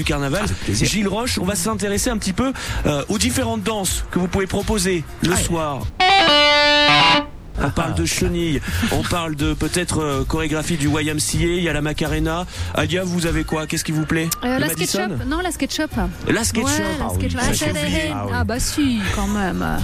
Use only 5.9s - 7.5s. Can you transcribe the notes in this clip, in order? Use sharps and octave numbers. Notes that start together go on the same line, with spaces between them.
F#4
G4
E4
D4
D3
E3